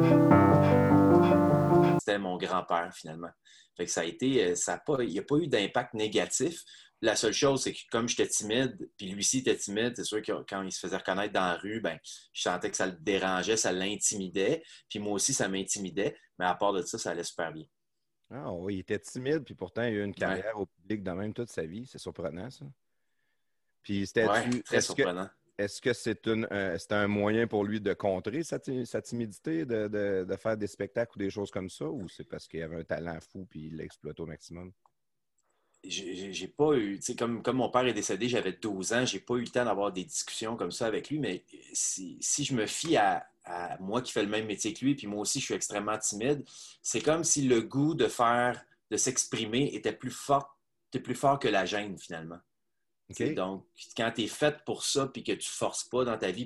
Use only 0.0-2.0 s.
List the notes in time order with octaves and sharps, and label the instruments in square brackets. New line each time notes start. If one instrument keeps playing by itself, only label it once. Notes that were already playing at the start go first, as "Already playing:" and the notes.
Already playing: [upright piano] C3 E3
D4
G2
D3
B3
G2
F3
D4
D3
F3